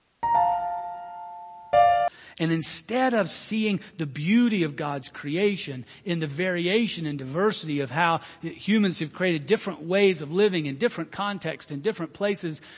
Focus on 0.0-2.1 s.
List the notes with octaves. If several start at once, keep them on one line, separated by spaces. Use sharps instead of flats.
A#5
F5 A5
D5 F5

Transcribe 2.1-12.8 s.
And instead of seeing the beauty of God's creation in the variation and diversity of how humans have created different ways of living in different contexts, in different places,